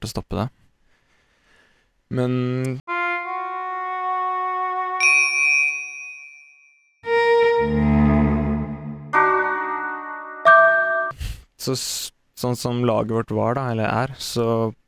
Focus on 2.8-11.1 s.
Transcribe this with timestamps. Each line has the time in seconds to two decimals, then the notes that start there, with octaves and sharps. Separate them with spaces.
2.89 F4
3.26 F#4
5.00 D7 D#7
7.06 A#4
7.62 D2
9.13 D4 D#4 F#4
10.45 E5 D6 G6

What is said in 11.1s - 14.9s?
så, sånn som laget vårt var, da, eller er, så